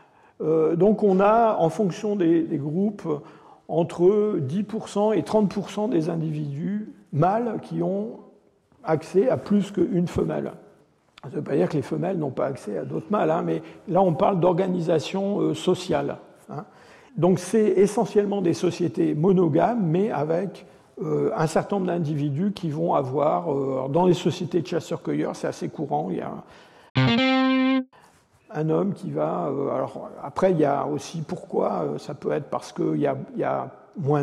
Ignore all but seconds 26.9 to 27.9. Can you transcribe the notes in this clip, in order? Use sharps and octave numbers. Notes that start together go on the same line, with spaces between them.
C3
A#3
C4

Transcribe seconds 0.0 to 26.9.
donc on a, en fonction des groupes, entre 10% et 30% des individus mâles qui ont accès à plus qu'une femelle. Ça ne veut pas dire que les femelles n'ont pas accès à d'autres mâles, hein, mais là on parle d'organisation euh, sociale. Hein. Donc c'est essentiellement des sociétés monogames, mais avec euh, un certain nombre d'individus qui vont avoir, euh, dans les sociétés de chasseurs-cueilleurs, c'est assez courant, il y a